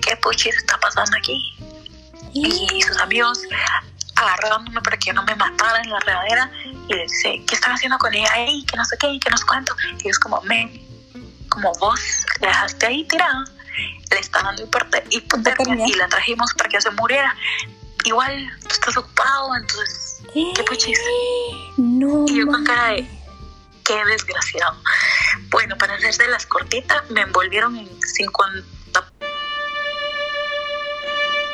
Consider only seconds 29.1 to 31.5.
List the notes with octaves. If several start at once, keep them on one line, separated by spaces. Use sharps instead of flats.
D5
D5